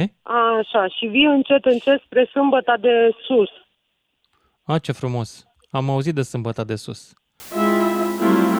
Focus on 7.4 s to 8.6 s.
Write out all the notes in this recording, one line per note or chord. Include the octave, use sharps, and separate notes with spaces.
G#3 C4 E4 F4 E5
F#3 G3 A3 C4 E4 F4